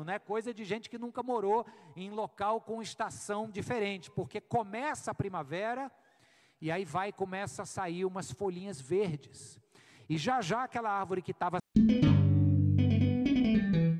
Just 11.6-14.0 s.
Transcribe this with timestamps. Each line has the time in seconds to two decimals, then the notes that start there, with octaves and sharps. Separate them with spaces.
11.76 A3
11.89 B3
12.02 G2 D3 C#4
12.78 B3
12.90 A3
13.01 B3
13.26 C#4
13.36 B3
13.44 A3
13.54 G3
13.73 E3